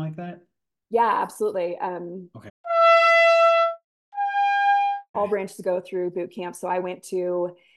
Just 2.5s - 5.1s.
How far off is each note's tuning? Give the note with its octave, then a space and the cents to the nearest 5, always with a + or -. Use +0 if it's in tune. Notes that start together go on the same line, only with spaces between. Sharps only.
E5 +25
G5 +45